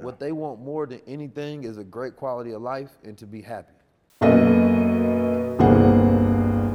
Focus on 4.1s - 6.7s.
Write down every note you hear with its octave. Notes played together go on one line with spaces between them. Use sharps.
F#2 B2 A#3 A4 B4 D#5
G1 C2 A#3 G#4 C5 F#5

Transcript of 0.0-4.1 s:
What they want more than anything is a great quality of life and to be happy.